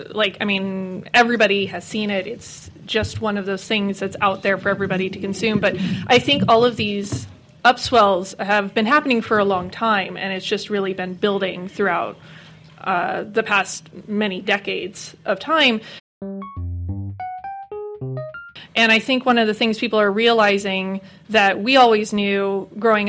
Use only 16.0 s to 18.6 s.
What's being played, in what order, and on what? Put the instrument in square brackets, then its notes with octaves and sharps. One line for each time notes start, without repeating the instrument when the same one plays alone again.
[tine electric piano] G3
C#6
F2
G2
F#5
G5
G#4
C3
D#5
F6